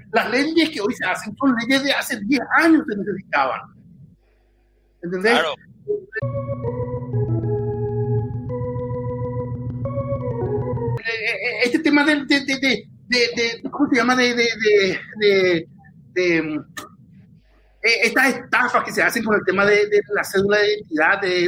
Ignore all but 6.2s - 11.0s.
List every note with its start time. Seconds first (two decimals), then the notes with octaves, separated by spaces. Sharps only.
6.22 B2 C#5
6.37 B2
6.53 B2
6.64 A#4
6.67 B2 B4
6.83 B2
6.97 B2
7.13 A#2 G#4
7.28 A#2 E4
7.43 A#2 G#4
7.59 A#2
7.74 A#2
7.89 A#2
8.04 B2
8.19 B2
8.34 B2
8.49 B2 B4
8.64 B2
8.79 B2
8.95 B2
9.10 B2
9.25 B2
9.40 B2
9.55 B2
9.70 B2
9.85 B2 C#5
10.01 B2
10.16 B2
10.21 B4
10.31 B2 A#4
10.41 F#4
10.46 B2 G#4
10.62 B2 B4
10.77 B2 A#4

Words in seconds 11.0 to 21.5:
Este tema de, de, de, de, ¿cómo se llama? De, de, de, estas estafas que se hacen con el tema de, la cédula de identidad